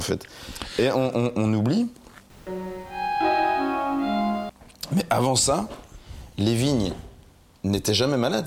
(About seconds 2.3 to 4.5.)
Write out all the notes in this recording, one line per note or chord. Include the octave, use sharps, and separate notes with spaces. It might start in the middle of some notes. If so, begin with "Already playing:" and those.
F#3
G5 G#5
E4 F#4 D#5
C#4
G#3 F5